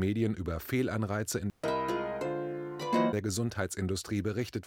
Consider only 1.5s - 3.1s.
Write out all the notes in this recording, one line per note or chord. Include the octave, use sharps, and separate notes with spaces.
C2 E4 A#4 D#5 E5
G#3 F4
D3 F4 C5
B4 D5 B5
E3 F#3 A#3 F4 C5 C#5 D#5 F#5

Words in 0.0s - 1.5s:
Medien über Fehlanreize in